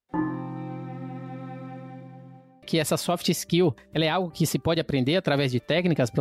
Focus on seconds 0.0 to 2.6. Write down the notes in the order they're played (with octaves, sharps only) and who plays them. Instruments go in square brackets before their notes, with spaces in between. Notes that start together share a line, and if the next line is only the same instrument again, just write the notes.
[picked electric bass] C3 F3 [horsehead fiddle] C4 [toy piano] D#4 F4